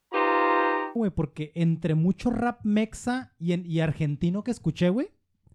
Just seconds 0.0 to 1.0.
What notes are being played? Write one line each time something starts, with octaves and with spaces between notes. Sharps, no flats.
D#4 F4 G4 B4 C5 A#5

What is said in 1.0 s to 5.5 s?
güey, porque entre mucho rap mexa y, en- y argentino que escuché, güey,